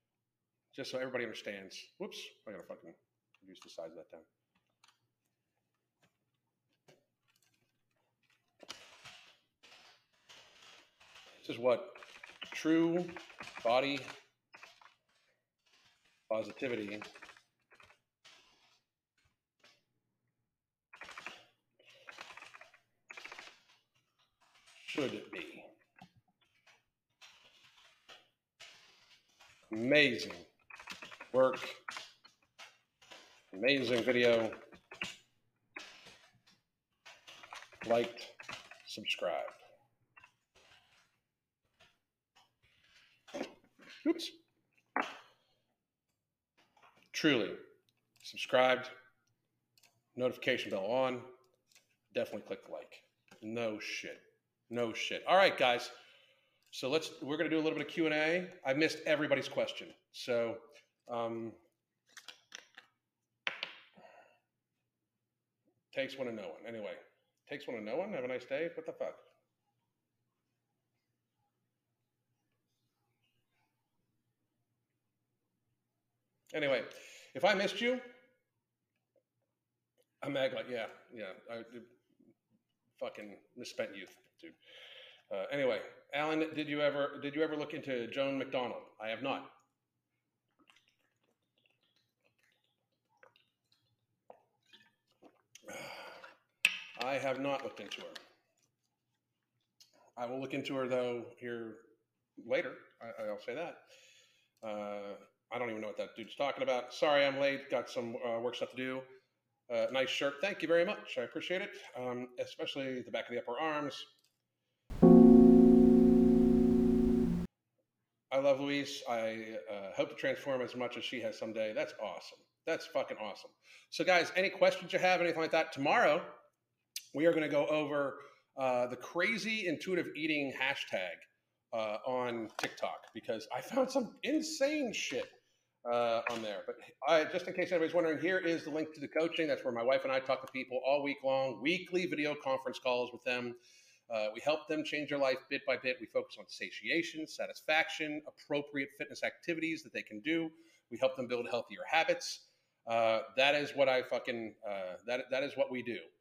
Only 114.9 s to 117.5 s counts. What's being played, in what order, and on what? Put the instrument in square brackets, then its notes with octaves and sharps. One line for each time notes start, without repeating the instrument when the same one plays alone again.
[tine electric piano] F3 A#3 C4 F#4